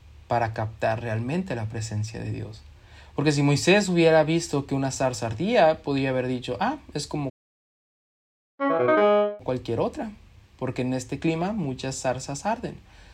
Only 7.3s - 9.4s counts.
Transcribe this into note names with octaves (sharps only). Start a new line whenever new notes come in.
C#4
E3
B2
D#4
G#3